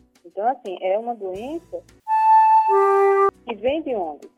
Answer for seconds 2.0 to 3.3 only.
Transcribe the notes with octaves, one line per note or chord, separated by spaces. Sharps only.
A5
G4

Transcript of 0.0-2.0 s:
Então, assim, é uma doença